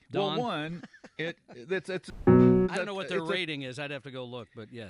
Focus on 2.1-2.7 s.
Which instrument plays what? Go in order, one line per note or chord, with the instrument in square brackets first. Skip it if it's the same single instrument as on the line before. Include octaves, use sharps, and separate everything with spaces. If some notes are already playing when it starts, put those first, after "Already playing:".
[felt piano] B2 [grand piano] F#3